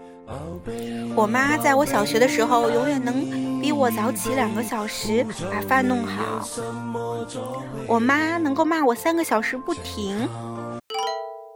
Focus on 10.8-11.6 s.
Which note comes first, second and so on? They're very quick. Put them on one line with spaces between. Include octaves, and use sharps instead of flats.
A4 G5 B5 A#4 E5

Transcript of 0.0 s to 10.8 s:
我妈在我小学的时候，永远能比我早起两个小时把饭弄好。我妈能够骂我三个小时不停，